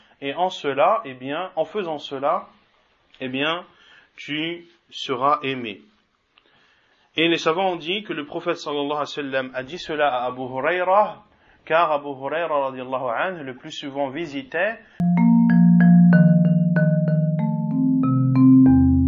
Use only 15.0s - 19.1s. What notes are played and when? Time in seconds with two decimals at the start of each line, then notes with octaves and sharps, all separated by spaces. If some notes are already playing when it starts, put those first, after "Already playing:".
Already playing: F3
15.17 A#3
15.50 F3
15.81 F3
16.13 D#3
16.45 D#3
16.76 D#3
17.08 D#3
17.39 A3
17.71 C4
18.03 C3
18.36 C4
18.66 E2